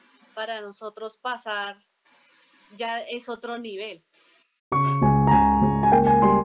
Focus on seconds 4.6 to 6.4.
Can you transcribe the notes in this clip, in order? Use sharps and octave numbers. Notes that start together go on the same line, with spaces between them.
C#3 C#6
C#2 G#5
A#5
C#2 G#5
C#2
G#5
A#3 G5
G#5
G3 C6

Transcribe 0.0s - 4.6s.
Para nosotros pasar ya es otro nivel.